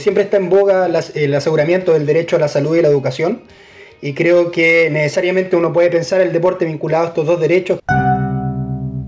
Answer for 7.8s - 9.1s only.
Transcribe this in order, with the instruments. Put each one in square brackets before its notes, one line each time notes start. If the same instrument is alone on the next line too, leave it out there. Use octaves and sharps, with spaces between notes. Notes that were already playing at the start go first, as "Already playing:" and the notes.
[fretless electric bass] C#2 C3 G3 [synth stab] F#5